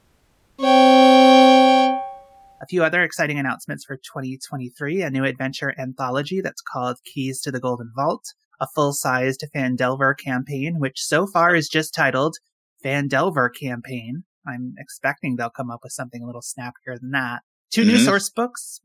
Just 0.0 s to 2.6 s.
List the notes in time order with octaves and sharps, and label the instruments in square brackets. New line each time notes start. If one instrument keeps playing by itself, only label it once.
[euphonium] C4 [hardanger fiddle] C#5 G5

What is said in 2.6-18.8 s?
a few other exciting announcements for 2023. A new adventure anthology that's called Keys to the Golden Vault, a full-sized Phandelver campaign, which so far is just titled Phandelver Campaign. I'm expecting they'll come up with something a little snappier than that. 2 new Mhm. source books,